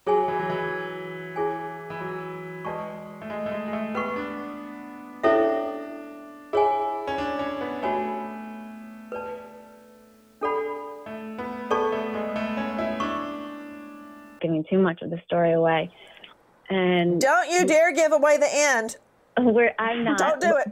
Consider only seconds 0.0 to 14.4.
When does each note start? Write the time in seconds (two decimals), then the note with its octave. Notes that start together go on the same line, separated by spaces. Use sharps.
0.06 F#3 G#4 C#5 G#5
0.28 E3
0.39 F#3
0.50 E3
1.36 E4 G#4 C#5 G#5
1.90 E3
2.00 F#3
2.65 G#3 B4 D5 A5 C#6
3.22 A3
3.30 G#3
3.46 A3
3.51 G#3
3.68 G#3
3.73 A3
3.95 B3 B4 F#5 C#6
4.16 D4
5.23 C#4 D4 E4 A4 C#5 E5
6.53 E4 G#4 C#5 G#5
7.07 C#4
7.18 D4
7.39 C#4
7.61 B3
7.83 A3 F#4 C#5 G#5 B5
9.12 B4 D5 A5
10.41 D4 A4 D5 F#5 B5
11.06 A3
11.38 B3
11.71 B3 A4 D5 A5 C#6
11.92 A3
12.14 G#3
12.36 A3
12.57 C#4
12.78 E4
13.00 D4 C#6